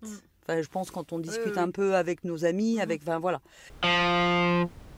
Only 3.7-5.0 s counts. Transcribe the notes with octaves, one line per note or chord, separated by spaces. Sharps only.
F3